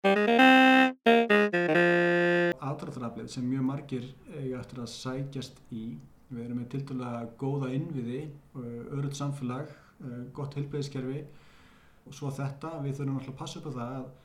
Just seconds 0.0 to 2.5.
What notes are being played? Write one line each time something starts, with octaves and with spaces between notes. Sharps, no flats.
G3
G#3
A#3
C4
A#3
G#3
F3
D#3
F3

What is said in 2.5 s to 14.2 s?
aðdraðraflið sem mjög margir eiga eftir að sækjast í. Við erum með til til að góða innviði, öruð samfélag, gott heilbreyðiskerfi og svo þetta, við þurfum alltaf að passa upp á það að